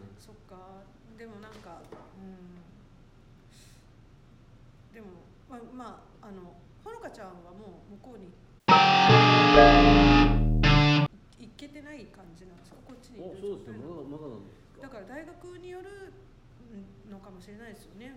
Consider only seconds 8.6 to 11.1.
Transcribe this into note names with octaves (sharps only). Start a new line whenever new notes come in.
F#3 A#4 G5 A#5
B2 D4 G#4 A4
D#1 A4 D5 F5
D3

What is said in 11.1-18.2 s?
行けてない感じなんですか？こっちにいるおそうですね。まだまだなんですか？だから大学によるのかもしれないですよね。